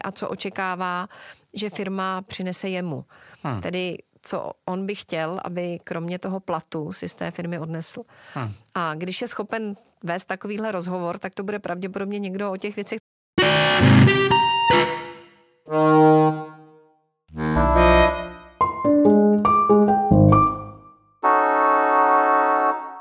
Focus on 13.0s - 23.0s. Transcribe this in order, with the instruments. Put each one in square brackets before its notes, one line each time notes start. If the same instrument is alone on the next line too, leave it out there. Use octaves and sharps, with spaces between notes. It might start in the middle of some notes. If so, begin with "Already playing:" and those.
[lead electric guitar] F#4 D5
G#2 C3
G4
A#5
F4 B4
[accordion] D#3
[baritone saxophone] D#2
[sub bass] B1 [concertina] D4 E4
[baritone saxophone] F3 [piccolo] D#5
[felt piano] C6
D4
G#3
D6
G#3
G5
G#1
D6
[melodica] C#4 D#4 F#4 A4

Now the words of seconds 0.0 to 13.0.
a co očekává, že firma přinese jemu. Hmm. Tedy co on by chtěl, aby kromě toho platu si z té firmy odnesl. Hmm. A když je schopen vést takovýhle rozhovor, tak to bude pravděpodobně někdo o těch věcech